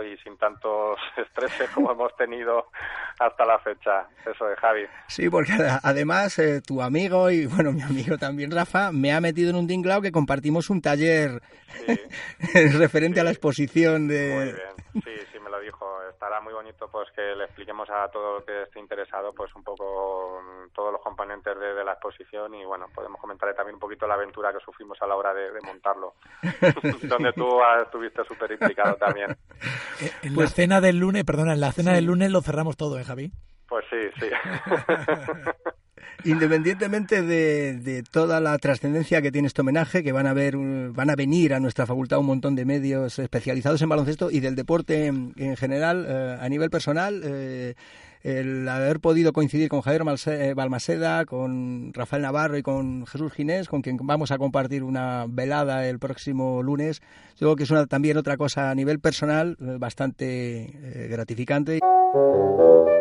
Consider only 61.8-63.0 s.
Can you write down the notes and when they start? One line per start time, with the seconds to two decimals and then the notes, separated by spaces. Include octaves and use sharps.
61.81 F#4
62.13 C#3
62.32 G2
62.57 E2
62.86 D5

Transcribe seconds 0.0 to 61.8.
y sin tantos estreses como hemos tenido hasta la fecha. Eso de Javi. Sí, porque además eh, tu amigo y bueno, mi amigo también Rafa me ha metido en un tinglao que compartimos un taller referente a la exposición de... Muy bien, sí, sí me lo dijo. Estará muy bonito pues que le expliquemos a todo el que esté interesado pues un poco mm, todos los componentes de, la exposición y bueno, podemos comentar también un poquito la aventura que sufrimos a la hora de, montarlo, donde tú estuviste súper implicado también. Eh, en la pues cena del lunes, perdona, en la cena del lunes lo cerramos todo, ¿eh, Javi? Pues sí, sí. Independientemente de, toda la trascendencia que tiene este homenaje, que van a ver, van a venir a nuestra facultad un montón de medios especializados en baloncesto y del deporte en, general, eh, a nivel personal, eh, el haber podido coincidir con Javier eh, Balmaseda, con Rafael Navarro y con Jesús Ginés, con quien vamos a compartir una velada el próximo lunes, yo creo que es una, también otra cosa a nivel personal eh, bastante eh, gratificante